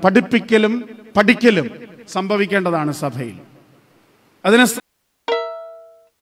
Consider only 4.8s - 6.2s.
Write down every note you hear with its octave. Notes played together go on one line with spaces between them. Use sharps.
A#4 E5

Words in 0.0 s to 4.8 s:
പഠിപ്പിക്കലും പഠിക്കലും. സംഭവിക്കേണ്ടതാണ് സഭയിൽ. അതിന്